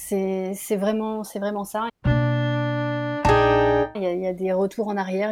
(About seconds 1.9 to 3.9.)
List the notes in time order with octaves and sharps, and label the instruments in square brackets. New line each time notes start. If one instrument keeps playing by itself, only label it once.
[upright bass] B2 A#3 [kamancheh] D4
[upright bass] A#1 [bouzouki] D4 G#4 [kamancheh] D#4 G5